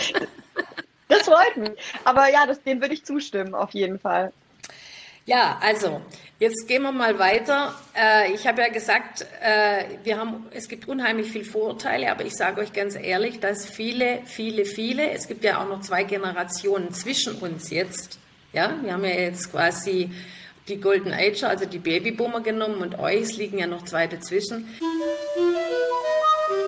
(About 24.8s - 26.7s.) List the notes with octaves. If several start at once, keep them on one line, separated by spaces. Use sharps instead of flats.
E4
D5
F4
E5
B4
B5
D#5
D#6
D#5
G4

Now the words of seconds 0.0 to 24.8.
Das freut mich. Aber ja, das, dem würde ich zustimmen, auf jeden Fall. Ja, also jetzt gehen wir mal weiter. Äh, ich habe ja gesagt, äh, wir haben, es gibt unheimlich viele Vorurteile, aber ich sage euch ganz ehrlich, dass viele, viele, viele, es gibt ja auch noch zwei Generationen zwischen uns jetzt. Ja, wir haben ja jetzt quasi die Golden Age, also die Babyboomer genommen und euch, es liegen ja noch zwei dazwischen,